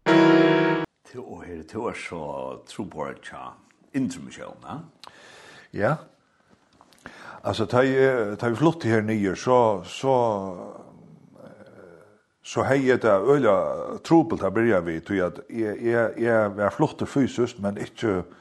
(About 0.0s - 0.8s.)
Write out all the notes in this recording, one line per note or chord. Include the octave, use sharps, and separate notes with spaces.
D#3 E3 F#3 E4 A#4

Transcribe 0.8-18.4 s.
Till och här till och så tror på det ja. Intermission, va? Ja. Alltså tar ju tar vi flott här nere så så så hei jeg det øyla trobel til å begynne vi, tog at jeg, jeg, jeg var flottig fysisk, men ikke,